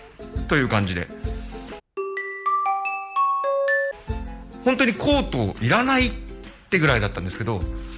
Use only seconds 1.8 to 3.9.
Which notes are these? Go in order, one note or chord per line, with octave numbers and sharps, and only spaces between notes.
G4
B6
D6
G5
E7
C#6
C#5
A6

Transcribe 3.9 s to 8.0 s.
本当にコートいらないってぐらいだったんですけど